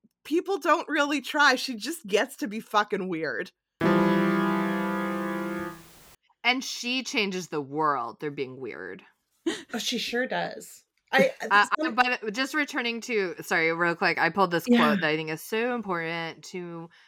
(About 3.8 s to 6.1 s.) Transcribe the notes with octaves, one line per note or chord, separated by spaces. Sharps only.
E3 F3 G3 E4